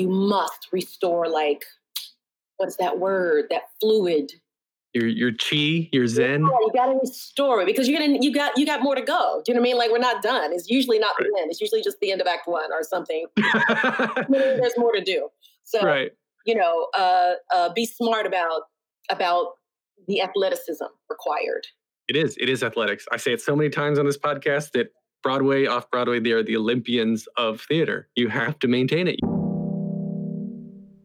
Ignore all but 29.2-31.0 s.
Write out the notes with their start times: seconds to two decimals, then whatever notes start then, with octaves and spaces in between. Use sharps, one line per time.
29.22 E3 G3 A#3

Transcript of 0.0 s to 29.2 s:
You must restore like what's that word? That fluid Your your chi, your zen. yeah, you gotta restore it because you're gonna you got you got more to go. Do you know what I mean? Like we're not done. It's usually not the end. It's usually just the end of Act One or something. There's more to do. So right. you know, uh, uh, be smart about about the athleticism required. It is. It is athletics. I say it so many times on this podcast that Broadway, off Broadway, they are the Olympians of theater. You have to maintain it.